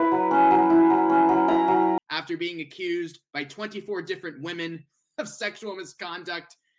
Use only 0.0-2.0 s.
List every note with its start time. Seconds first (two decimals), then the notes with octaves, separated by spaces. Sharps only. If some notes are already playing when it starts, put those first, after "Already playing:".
Already playing: E4 B4
0.12 F#3
0.31 C#4
0.51 F#3
0.70 E4
0.90 F#3
1.10 C#4
1.29 F#3
1.48 E4 A#5
1.68 F#3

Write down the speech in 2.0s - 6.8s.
after being accused by 24 different women of sexual misconduct,